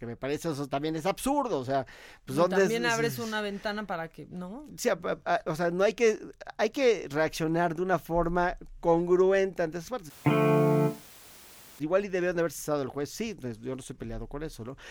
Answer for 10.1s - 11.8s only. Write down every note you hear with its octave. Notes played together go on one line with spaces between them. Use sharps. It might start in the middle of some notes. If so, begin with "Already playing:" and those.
D3 F3 A3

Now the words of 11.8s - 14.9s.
Igual y debieron de haber cesado el juez, sí, pues, yo no estoy peleado con eso, ¿no?